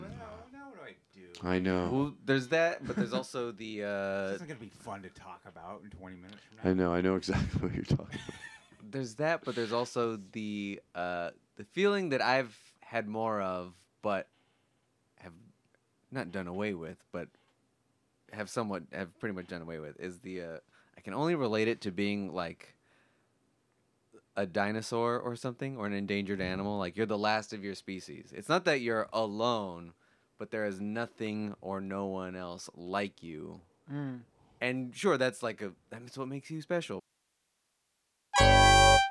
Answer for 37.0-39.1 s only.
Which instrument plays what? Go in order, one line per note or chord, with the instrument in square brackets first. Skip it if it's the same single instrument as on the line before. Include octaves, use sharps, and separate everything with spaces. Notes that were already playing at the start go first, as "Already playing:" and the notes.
[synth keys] G1 C#5 B5 [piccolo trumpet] G5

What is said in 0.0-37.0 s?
Well, now, now what do I do? I know. Well, there's that, but there's also the. This Uh, isn't gonna be fun to talk about in 20 minutes from now. I know. I know exactly what you're talking about. There's that, but there's also the uh, the feeling that I've had more of, but have not done away with, but have somewhat have pretty much done away with is the uh, I can only relate it to being like a dinosaur or something or an endangered animal. Like you're the last of your species. It's not that you're alone, but there is nothing or no one else like you. Mm. And sure, that's like a that's what makes you special.